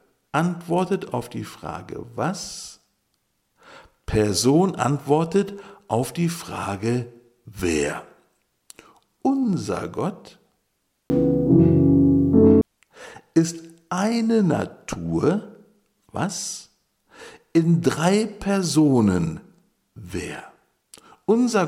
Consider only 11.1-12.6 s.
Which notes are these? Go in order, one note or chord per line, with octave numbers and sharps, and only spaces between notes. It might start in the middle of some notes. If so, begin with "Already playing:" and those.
Already playing: C#2 C#3 E3 B3
F#2 C#3 E3
F#2 D#3 A3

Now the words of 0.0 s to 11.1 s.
antwortet auf die Frage was, Person antwortet auf die Frage wer. Unser Gott